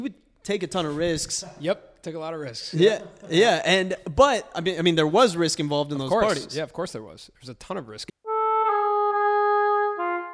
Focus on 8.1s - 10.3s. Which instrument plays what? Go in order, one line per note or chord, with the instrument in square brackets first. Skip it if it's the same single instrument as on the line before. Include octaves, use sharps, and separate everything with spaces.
[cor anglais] A4
A4
G#4
G#4
F4